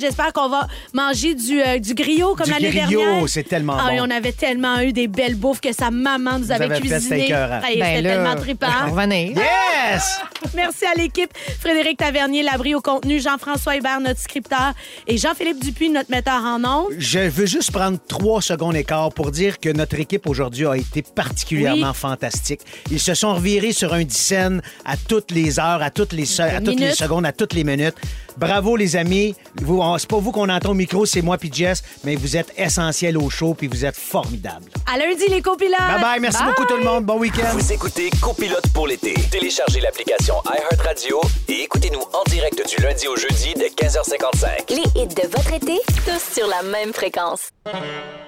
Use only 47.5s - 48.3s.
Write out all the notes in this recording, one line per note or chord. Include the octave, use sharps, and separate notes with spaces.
G#3
F#3
D3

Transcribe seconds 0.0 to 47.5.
J'espère qu'on va manger du, euh, du griot comme Du l'année griot, dernière. c'est tellement ah, bon. et on avait tellement eu des belles bouffes que sa maman nous avait avez fait, cuisiné. c'était écœurant. Ah, Ben c'était tellement trippant. Revenez. Yes! Merci à l'équipe. Frédéric Tavernier, l'abri au contenu. Jean-François Hébert, notre scripteur. Et Jean-Philippe Dupuis, notre metteur en ondes. Je veux juste prendre trois secondes pour dire que notre équipe aujourd'hui a été particulièrement Oui. fantastique. Ils se sont revirés sur un dixaine à toutes les heures, à toutes les, se- à toutes les Minutes. secondes, à toutes les minutes. Bravo les amis. C'est pas vous qu'on entend au micro, c'est moi puis Jess, mais vous êtes essentiels au show puis vous êtes formidables. À lundi, les copilotes. Bye bye, merci beaucoup tout le monde. Bon week-end. Vous écoutez Copilote pour l'été. Téléchargez l'application iHeartRadio et écoutez-nous en direct du lundi au jeudi dès 15h55. Les hits de votre été, tous sur la même fréquence.